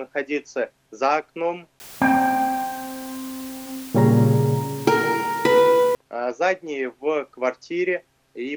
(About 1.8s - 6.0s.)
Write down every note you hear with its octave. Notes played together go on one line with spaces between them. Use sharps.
C4 G5
A#2 C#3 G3 C#4 G#4 A#5
A#4
B4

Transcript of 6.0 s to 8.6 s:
а задние в квартире. И